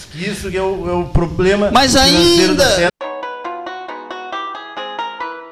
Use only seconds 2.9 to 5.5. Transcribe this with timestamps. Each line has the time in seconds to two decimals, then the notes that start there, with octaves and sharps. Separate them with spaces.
3.01 G#3 B3 D#4 C#5
3.23 B4
3.44 B2 F4
3.66 F#4
3.88 G#3 B3 D#4 F#4
4.10 F#4
4.32 E3 G4
4.55 G#4
4.77 G#3 C4 G#4
4.99 A#4
5.20 E3 B4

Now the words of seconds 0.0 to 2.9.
Que isso é o, é o problema Mas ainda,